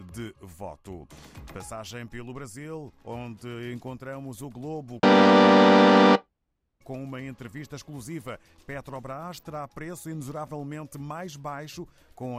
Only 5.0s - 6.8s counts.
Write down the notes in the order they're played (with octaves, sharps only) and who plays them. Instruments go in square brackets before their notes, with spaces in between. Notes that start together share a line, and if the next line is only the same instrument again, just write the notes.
[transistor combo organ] G3 A#3 B3 D4